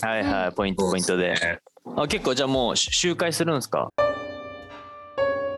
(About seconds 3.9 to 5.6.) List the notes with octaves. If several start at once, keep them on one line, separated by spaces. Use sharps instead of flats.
D5
C#5